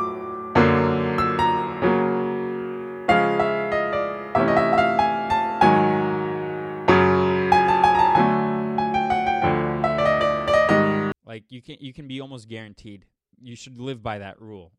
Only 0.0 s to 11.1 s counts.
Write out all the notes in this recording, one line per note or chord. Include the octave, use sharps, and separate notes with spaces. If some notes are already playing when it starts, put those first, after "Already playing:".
Already playing: A2 F#3 A3 D6
F#2 D3 F#3 A#3
E6
A#5
C#3 F#3 A#3
C#3 F3 G#3 C#4 F5
E5
D#5
D5
C3 E3 A3 C#4 E5
D#5
E5
E5
F5
G#5
A5
G#2 D#3 F#3 G#5
F#2 C#3 F#3
G#5
A5
G#5
A#5
A5
D3 F#3 A3 G#5
G#5
G5
F#5
G5
D2 D3 F3 G5
E5
D5
D#5
D5
D5
D#5
G#2 D#3 G3 D#5